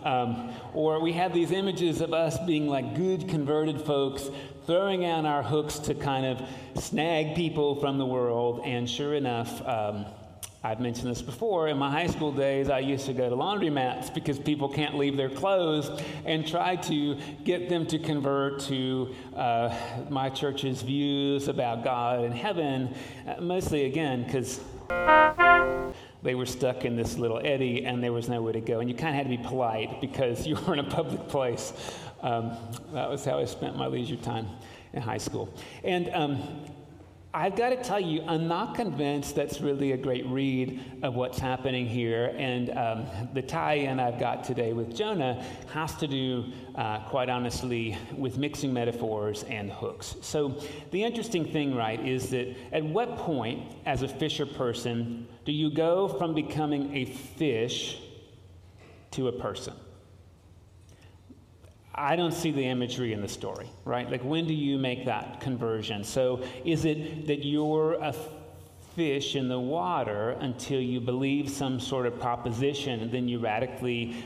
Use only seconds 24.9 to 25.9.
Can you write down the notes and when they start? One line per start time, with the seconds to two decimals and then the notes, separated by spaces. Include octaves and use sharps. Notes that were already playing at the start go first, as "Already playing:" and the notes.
Already playing: A#2 F3
25.08 D#4
25.38 C3 F3 F4